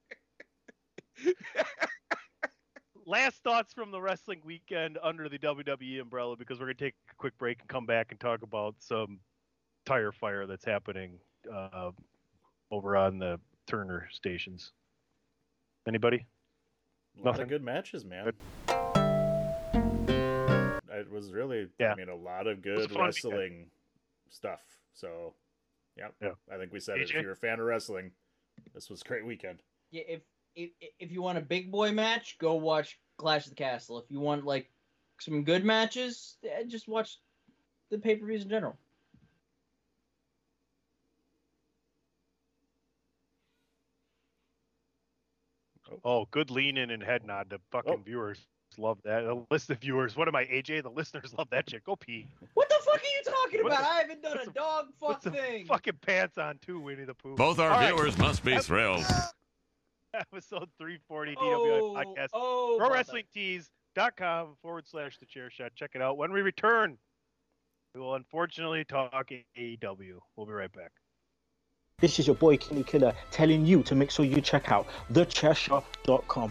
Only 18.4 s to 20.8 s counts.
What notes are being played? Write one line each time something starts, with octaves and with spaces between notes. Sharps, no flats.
A#3 C4
D3 G3 E5
F1 A3 A#3
C3 C4 G5
C3 G3 D4 A#4 C#5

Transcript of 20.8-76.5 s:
It was really, Yeah. I mean, a lot of good fun weekend. wrestling stuff. So, yep. Yeah. I think we said it. If you're a fan of wrestling, this was a great weekend. Yeah, if if if you want a big boy match, go watch Clash of the Castle. If you want like some good matches, eh, just watch the pay per views in general. Oh. oh, good lean in and head nod. The fucking Oh. viewers love that. The list of viewers. What am I, AJ? The listeners love that shit. Go pee. What the fuck are you talking What about? the- I haven't done what's a the- dog fuck thing. fucking pants on too, Winnie the Pooh. Both our All right. viewers must be thrilled. Episode 340 DWI oh, podcast. oh, Bubba. ProWrestlingTees.com forward slash the chair shot. Check it out. When we return, we will unfortunately talk AEW. We'll be right back. This is your boy Kenny Killer telling you to make sure you check out thechairshot.com,